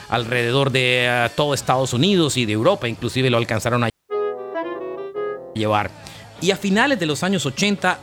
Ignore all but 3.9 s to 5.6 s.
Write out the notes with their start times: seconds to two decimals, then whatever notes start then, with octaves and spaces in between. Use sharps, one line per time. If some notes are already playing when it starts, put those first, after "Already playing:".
4.11 B2 G#3 B3 G#4
4.37 G4
4.54 E4
4.62 E2 C#3 E3 F4
4.74 G4
4.80 F#4
4.96 G4
5.14 C#2 C3 F3 G#4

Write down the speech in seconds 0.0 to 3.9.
alrededor de uh, todo Estados Unidos y de Europa, inclusive lo alcanzaron a